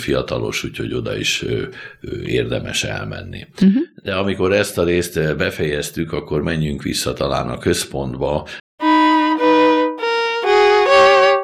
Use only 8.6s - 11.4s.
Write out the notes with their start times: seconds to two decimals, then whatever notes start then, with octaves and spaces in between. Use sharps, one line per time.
8.81 D#4 B5
9.38 D#4 B4
10.00 A#4
10.44 F#4 G#4
10.88 G4 C#5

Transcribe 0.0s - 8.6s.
fiatalos, úgyhogy oda is érdemes elmenni. Uh-huh. De amikor ezt a részt befejeztük, akkor menjünk vissza talán a központba,